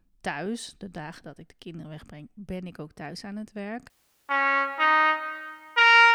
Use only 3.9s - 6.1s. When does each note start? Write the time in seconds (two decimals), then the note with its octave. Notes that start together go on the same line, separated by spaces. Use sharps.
4.29 C#4
4.79 D#4
5.77 A#4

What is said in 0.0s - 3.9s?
thuis. De dagen dat ik de kinderen wegbreng, ben ik ook thuis aan het werk.